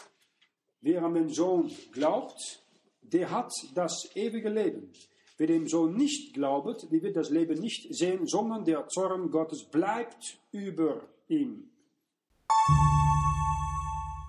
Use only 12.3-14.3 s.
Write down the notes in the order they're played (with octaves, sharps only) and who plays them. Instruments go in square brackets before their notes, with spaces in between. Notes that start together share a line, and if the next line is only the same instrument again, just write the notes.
[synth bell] A5 C#6
[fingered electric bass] A#1 D#2 D3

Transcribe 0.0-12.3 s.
Wer an den Sohn glaubt, der hat das ewige Leben. Wer dem Sohn nicht glaubt, der wird das Leben nicht sehen, sondern der Zorn Gottes bleibt über ihm.